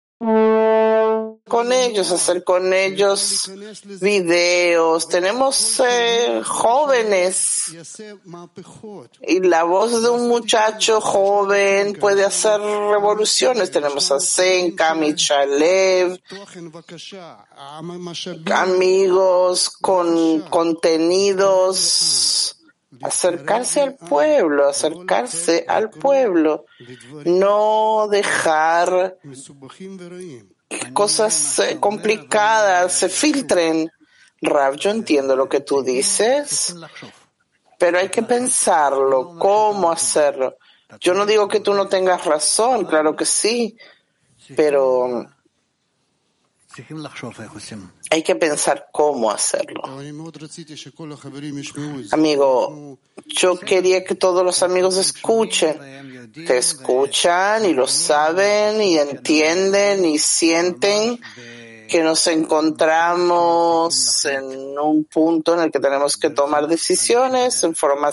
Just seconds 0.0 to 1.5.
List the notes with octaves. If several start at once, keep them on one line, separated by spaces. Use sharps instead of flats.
A3